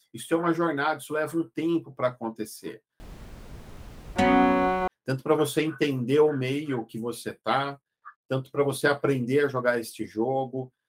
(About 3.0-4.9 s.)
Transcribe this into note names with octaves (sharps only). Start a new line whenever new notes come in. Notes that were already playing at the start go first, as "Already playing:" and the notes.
F#3 B3 C#4